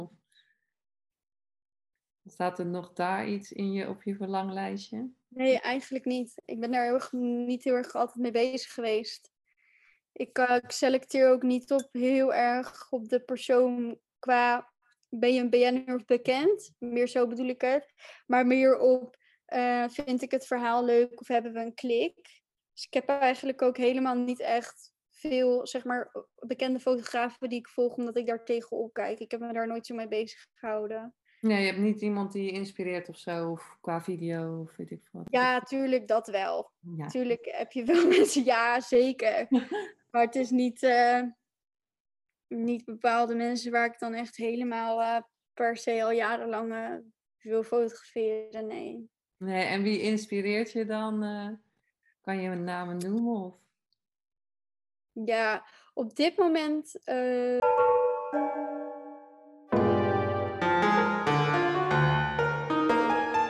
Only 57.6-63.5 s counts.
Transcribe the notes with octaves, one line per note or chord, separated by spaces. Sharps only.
B4 D5 A5 B5
A#4 B4 C#6
D4 D5 D#5 G#5
G2 A#2 G#3 B3 F4 G4 G#4 D5
F3
G#3
A#4
D3
F4
F#4
D2
A#4
D#4
A#3
G#5
A5